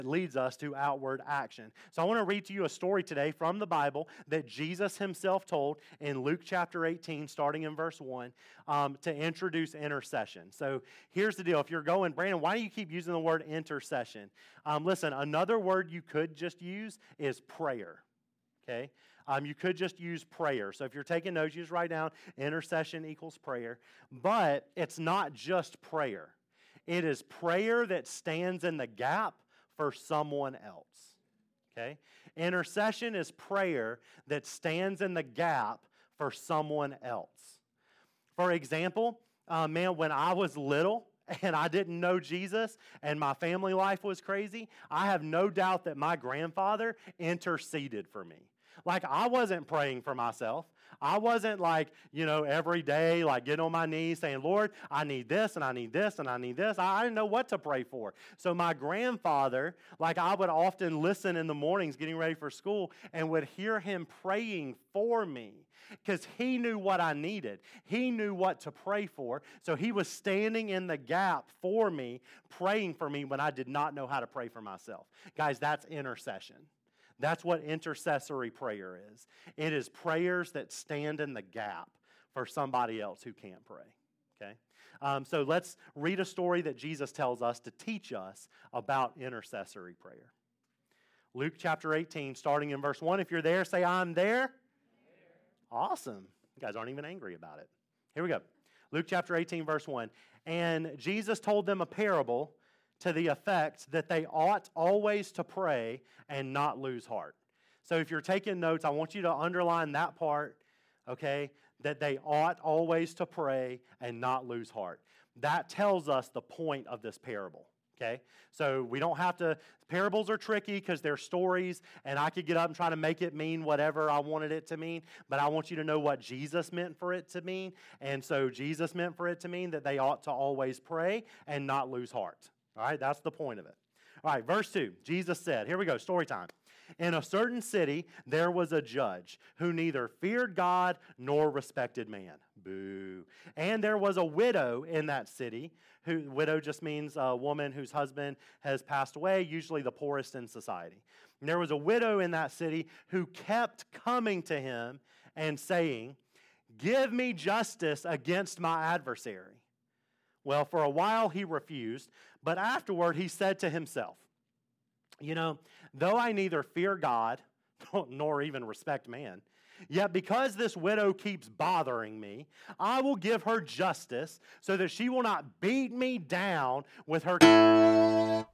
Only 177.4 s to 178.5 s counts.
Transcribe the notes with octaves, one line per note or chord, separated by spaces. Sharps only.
A2 E4